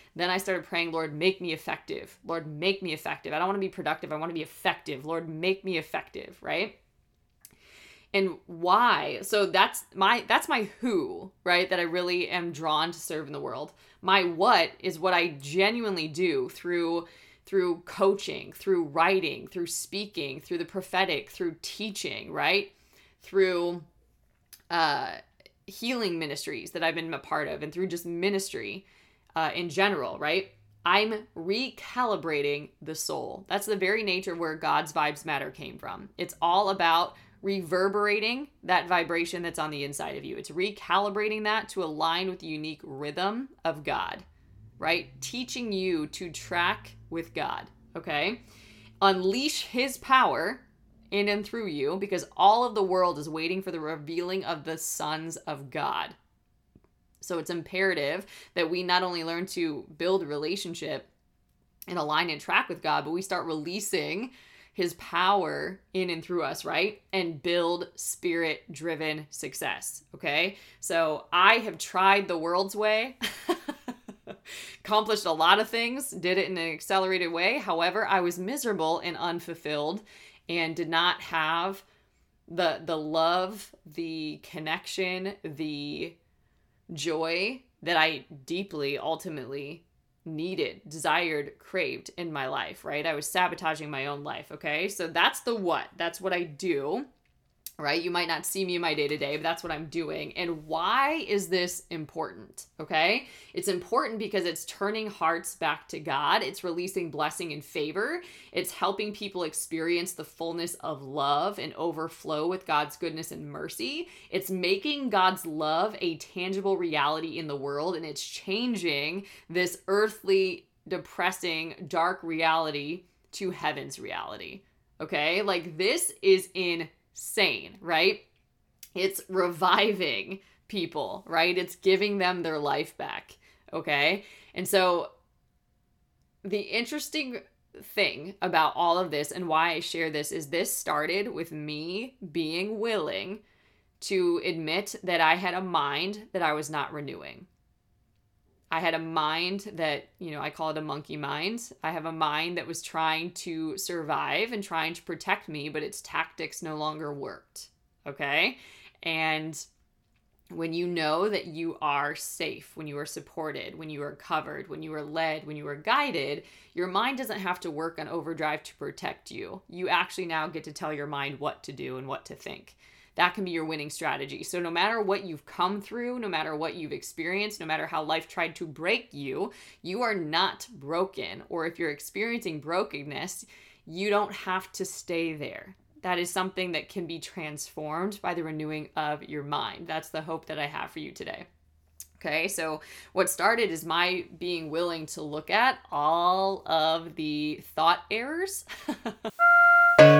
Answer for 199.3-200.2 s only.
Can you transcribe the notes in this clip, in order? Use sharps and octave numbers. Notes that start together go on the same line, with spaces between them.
F5
D3 B4 C#5 D#5